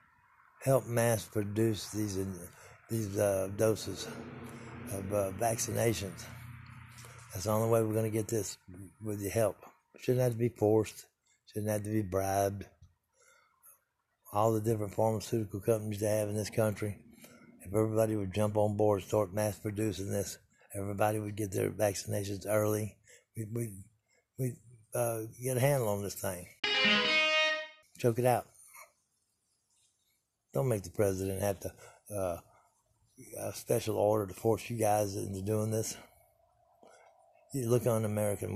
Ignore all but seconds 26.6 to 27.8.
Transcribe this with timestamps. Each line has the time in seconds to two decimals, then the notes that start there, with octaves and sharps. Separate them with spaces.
26.65 G#4
26.75 C4
26.85 G#3
26.95 B4
27.05 D#4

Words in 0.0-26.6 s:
Help mass produce these these uh, doses of uh, vaccinations. That's the only way we're going to get this with your help. Shouldn't have to be forced. Shouldn't have to be bribed. All the different pharmaceutical companies they have in this country. If everybody would jump on board start mass producing this, everybody would get their vaccinations early we we we uh, get a handle on this thing,